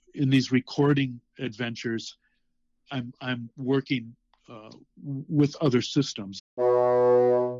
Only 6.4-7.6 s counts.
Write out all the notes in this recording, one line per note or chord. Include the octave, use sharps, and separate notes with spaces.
B2